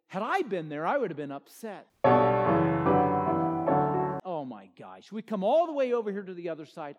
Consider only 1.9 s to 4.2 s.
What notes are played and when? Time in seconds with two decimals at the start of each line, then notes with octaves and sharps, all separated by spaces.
2.04 B1 B2 G3 D4 A4 C#5
2.45 F#2 C#3 E3
2.85 F#2 D3 F#3 G4 B4
3.26 G2 E3 B3 E4
3.66 D2 D3 F#3 C#4 E4 A4 C#5
3.94 F#4 A4